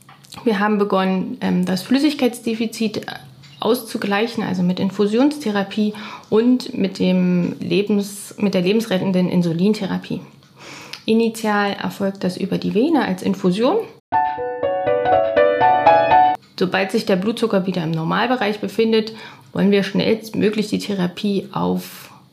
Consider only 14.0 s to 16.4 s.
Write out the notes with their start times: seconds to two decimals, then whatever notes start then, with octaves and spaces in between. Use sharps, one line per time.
14.12 F#5 A5
14.37 B4
14.63 C#5
14.86 B4 D5
15.05 F#5
15.12 C#5 E5
15.36 B4 D5
15.61 F#5 A5
15.86 E5 G#5
16.11 F#5 A5